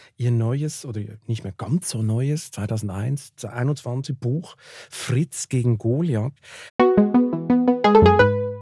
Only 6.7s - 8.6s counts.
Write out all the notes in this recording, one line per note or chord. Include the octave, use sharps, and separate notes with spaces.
B3 F#4
G#3
B3
E3
B3
B3
G#3 G#4
A4
F#2 G#4
G#2 B4